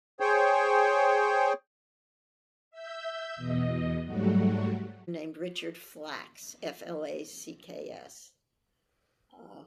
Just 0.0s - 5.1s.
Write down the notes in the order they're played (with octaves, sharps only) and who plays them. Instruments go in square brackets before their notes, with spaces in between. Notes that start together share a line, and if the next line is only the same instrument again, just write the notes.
[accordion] G#4 C5 C#5 G5
[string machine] E5 E6 G6
E2 B2 D#5
G#2 F#3 G3 A3 F#4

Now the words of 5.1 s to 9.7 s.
named richard flacks f-l-a-c-k-s uh,